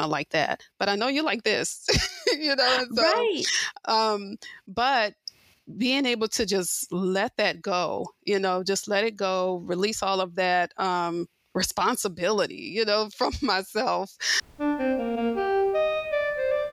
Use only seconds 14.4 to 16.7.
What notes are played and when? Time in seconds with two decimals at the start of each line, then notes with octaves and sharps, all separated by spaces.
14.60 D4
14.79 C4
14.98 A#3
15.17 A#3
15.36 G4
15.74 D#5
16.12 D5
16.38 C5
16.52 D5